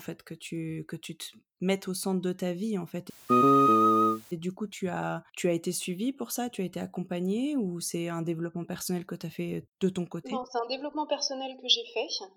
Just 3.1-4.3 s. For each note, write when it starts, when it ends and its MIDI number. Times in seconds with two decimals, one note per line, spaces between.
3.30 3.39 47
3.30 4.12 87
3.42 3.64 49
3.68 4.13 45